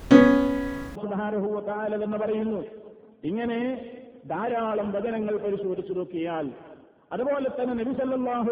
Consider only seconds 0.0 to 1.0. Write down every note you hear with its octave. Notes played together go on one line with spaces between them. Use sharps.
B3 C#4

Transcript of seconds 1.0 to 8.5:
സുബാനുഭൂവ എന്ന് പറയുന്നു. ഇങ്ങനെ ധാരാളം വചനങ്ങൾ പരിശോധിച്ചു നോക്കിയാൽ അതുപോലെ തന്നെ നബിസല്ലാഹു